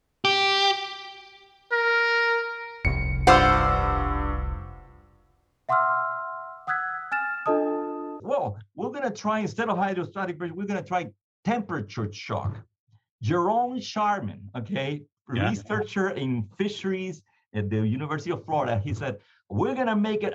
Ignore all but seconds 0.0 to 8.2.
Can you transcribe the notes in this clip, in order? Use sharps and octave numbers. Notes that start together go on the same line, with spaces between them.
G4
A#4
F1 C2 C#7
G2 F4 C5 F#5 D6 E6
E5 F#5 C6 D6 E6 F6
F#5 D#6 E6 F#6 G#6 B6
G#5 F6 A6 E7
D4 F4 A4 D#5 A5 D#6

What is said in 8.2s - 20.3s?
Well, we're going to try instead of hydrostatic pressure, we're going to try temperature shock. Jerome Shireman, okay, Yeah. researcher in fisheries at the University of Florida, he said, we're going to make it